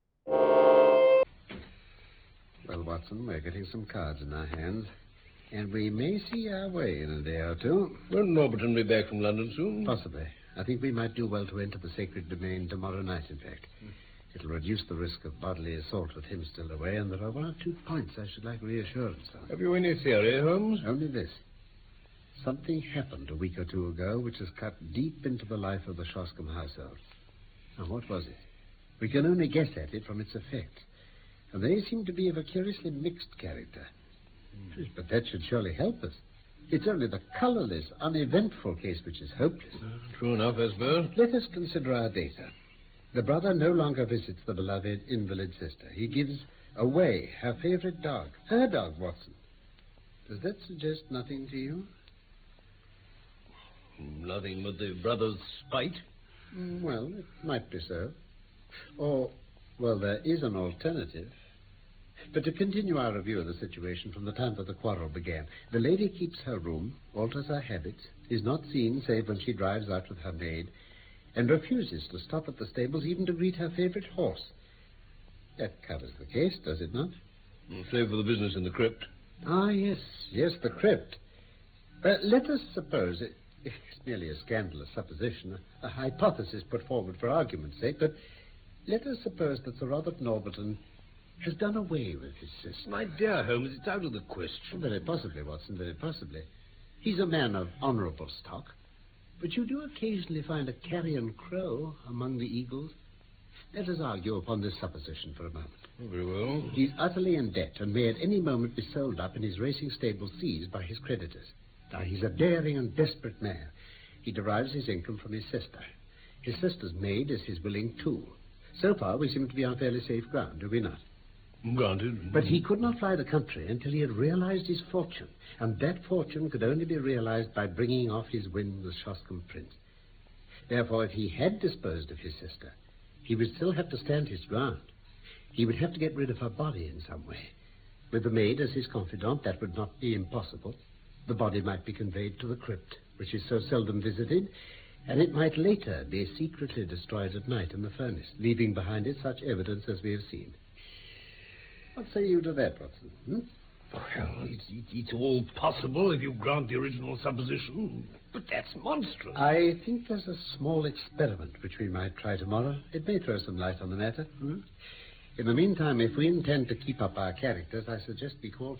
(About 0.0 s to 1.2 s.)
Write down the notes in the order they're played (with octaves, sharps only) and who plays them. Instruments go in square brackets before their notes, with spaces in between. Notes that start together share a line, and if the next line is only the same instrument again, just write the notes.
[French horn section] D2 C3 D#3 C5